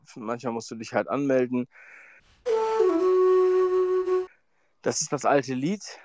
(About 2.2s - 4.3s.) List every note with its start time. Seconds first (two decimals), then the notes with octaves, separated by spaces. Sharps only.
2.46 B4
2.50 A4
2.80 F#4
2.89 E4
2.98 F#4
4.05 F#4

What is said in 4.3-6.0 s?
Das ist das alte Lied,